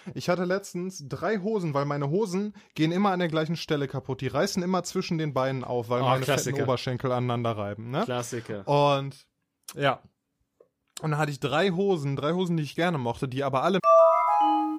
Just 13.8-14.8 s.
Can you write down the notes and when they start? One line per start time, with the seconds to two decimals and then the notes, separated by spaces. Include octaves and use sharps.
13.84 E5 D6
13.98 B5 D#6 E6
14.11 F5
14.28 G#5
14.41 D#4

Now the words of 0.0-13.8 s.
Ich hatte letztens drei Hosen, weil meine Hosen gehen immer an der gleichen Stelle kaputt. Die reißen immer zwischen den Beinen auf, weil oh, meine Klassiker. fetten Oberschenkel aneinander reiben. Ne? Klassiker. Und ja. Und dann hatte ich drei Hosen, drei Hosen, die ich gerne mochte, die aber alle